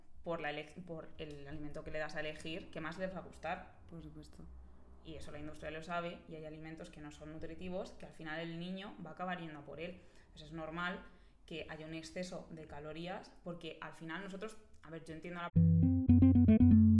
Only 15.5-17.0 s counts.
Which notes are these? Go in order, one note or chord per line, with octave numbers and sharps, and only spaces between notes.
F#2 E3
C4
F#2 B3
C4
B3
A3
F#2 B3
A3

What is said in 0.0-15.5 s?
por, la por el alimento que le das a elegir que más les va a gustar. Por supuesto. Y eso la industria lo sabe y hay alimentos que no son nutritivos que al final el niño va a acabar yendo por él. Pues es normal que haya un exceso de calorías porque al final nosotros, a ver, yo entiendo la